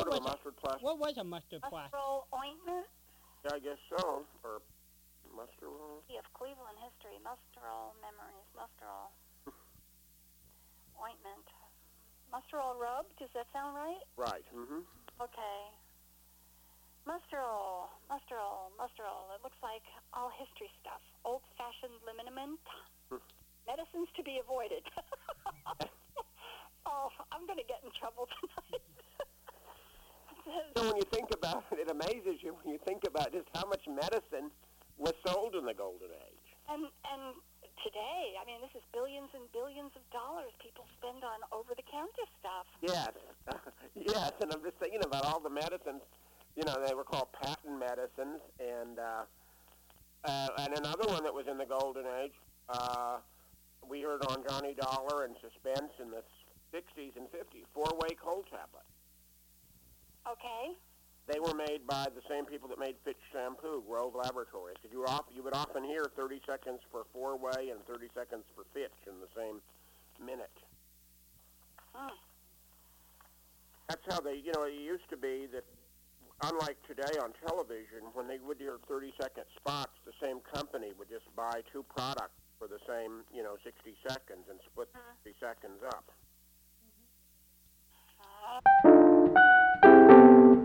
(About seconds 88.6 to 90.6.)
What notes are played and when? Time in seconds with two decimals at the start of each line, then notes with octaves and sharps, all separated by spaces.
88.66 G5
88.84 D4 D#4 F4 A4
89.36 F#5 F#6
89.83 C4 E4 G4 G#4 G5
90.09 B3 C4 G4 A4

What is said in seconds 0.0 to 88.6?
sort of a was it? mustard plaster. What was a mustard plaster? Musterole ointment. Yeah, I guess so. Or Musterole. Key of Cleveland history. Musterole memories. Musterole ointment. Musterole rub. Does that sound right? Right. Mm-hmm. Okay. Musterole, Musterole, Musterole. It looks like all history stuff. Old-fashioned liniment. Medicines to be avoided. oh, I'm going to get in trouble tonight. So when you think about it, it amazes you when you think about just how much medicine was sold in the Golden Age. and and today, I mean, this is billions and billions of dollars people spend on over-the-counter stuff. Yes, yes, and I'm just thinking about all the medicines. You know, they were called patent medicines, and uh, uh, and another one that was in the Golden Age. Uh, we heard on Johnny Dollar and Suspense in the '60s and '50s, four-way cold tablet. Okay. They were made by the same people that made Fitch shampoo, Grove Laboratories. Because you, were off, you would often hear 30 seconds for four-way and 30 seconds for Fitch in the same minute. Hmm. That's how they, you know, it used to be that, unlike today on television, when they would hear 30-second spots, the same company would just buy two products for the same, you know, 60 seconds and split Mhm. 60 seconds up. I